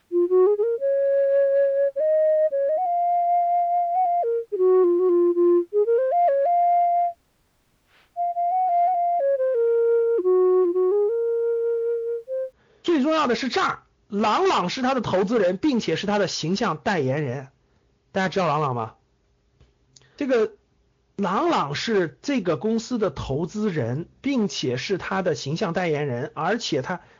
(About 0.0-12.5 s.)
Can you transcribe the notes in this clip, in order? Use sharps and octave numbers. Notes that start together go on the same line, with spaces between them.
F4
F#4
G#4
G#4
A#4
C#5
C#5
D#5
C#5
D#5
F#5
F5
F#5
F5
A#4
G#4
F#4
F4
F#4
F4
F4
G#4
A#4
C5
F5
C#5
F5
F5
F5
F#5
F5
F#5
F5
C#5
C5
A#4
F4
F#4
F4
F#4
G#4
A#4
C5